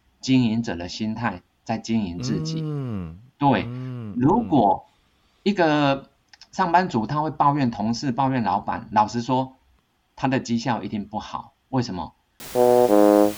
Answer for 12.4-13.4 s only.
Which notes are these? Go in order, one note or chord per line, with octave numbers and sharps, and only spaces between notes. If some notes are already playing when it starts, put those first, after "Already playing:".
B2
G#2